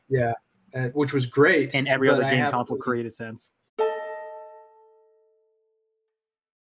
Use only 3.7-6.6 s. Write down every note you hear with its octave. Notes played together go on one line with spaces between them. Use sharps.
A4 D#5 A5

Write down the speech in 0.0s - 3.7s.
Yeah, and, which was great. And every other game console created since.